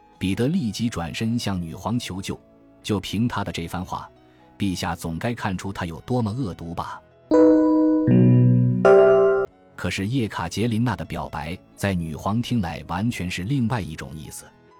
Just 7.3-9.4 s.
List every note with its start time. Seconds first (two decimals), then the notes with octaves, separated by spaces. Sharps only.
7.31 D#4 B4
8.07 B2 F#3
8.85 G4 C5 D5 E5 F6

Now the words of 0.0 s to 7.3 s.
彼得立即转身向女皇求救。就凭他的这番话，陛下总该看出他有多么恶毒吧？